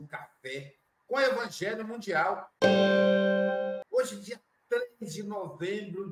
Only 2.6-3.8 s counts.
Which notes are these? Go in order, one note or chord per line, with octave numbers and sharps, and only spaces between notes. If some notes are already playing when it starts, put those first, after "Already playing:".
G3 C5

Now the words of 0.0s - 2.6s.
café com o Evangelho Mundial.